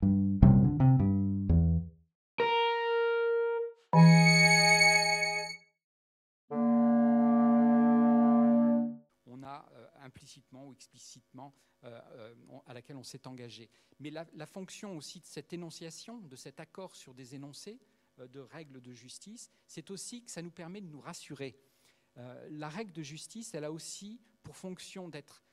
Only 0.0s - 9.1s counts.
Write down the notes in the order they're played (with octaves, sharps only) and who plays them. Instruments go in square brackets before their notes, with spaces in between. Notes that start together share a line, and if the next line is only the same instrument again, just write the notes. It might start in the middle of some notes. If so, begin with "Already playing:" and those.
[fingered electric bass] G2
A#1 F#2 C3 G3
D3
C3
G2
E2
[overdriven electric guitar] A#4
[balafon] E3 [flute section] G#4 D#5 G#5 [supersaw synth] C#7
[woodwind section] D3 A#3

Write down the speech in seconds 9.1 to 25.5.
on a euh, implicitement ou explicitement euh, euh, à laquelle on s'est engagé. Mais la, fonction aussi de cette énonciation, de cet accord sur des énoncés, de règles de justice, c'est aussi que ça nous permet de nous rassurer. La règle de justice, elle a aussi pour fonction d'être,